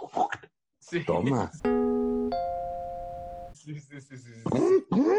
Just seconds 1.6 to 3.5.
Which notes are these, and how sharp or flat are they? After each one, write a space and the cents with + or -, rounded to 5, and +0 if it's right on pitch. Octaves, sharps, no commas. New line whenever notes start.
B3 -10 G#4 +0
C5 +20 F5 +0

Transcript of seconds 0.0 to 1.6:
Toma.